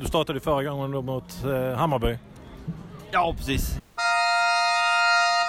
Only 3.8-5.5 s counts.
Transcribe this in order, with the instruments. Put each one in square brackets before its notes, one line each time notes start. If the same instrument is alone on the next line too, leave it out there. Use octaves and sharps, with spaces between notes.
[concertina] F5 A#5 D#6 F6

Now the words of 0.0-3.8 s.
Du startade förra gången då mot eh, Hammarby. Ja, precis.